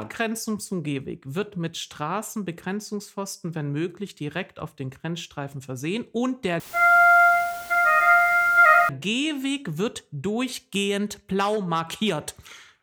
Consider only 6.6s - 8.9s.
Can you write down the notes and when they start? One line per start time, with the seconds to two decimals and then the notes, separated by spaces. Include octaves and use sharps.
6.74 F5
7.70 F5
7.86 D#5
8.01 F5
8.57 F5
8.65 D#5
8.74 F5